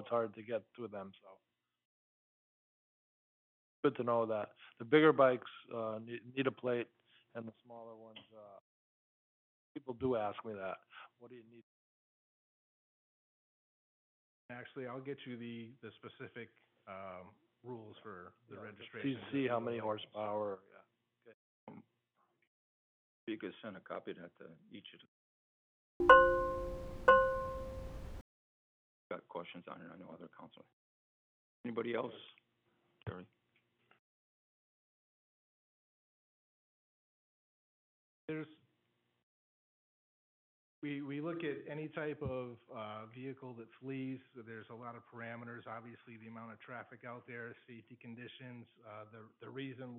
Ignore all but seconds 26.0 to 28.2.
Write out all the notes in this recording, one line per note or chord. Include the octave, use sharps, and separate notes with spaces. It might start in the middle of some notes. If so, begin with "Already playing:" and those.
Already playing: D4 F4
C5 C6
C5 C6